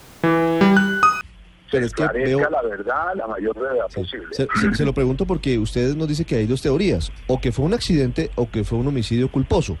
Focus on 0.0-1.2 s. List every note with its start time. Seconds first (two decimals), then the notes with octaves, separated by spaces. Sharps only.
0.23 E3
0.61 G3
0.77 F#6
1.03 D#6